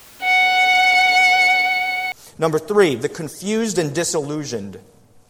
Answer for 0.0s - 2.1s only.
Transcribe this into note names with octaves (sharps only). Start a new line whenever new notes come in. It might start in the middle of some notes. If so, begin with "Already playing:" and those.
F#5 C#7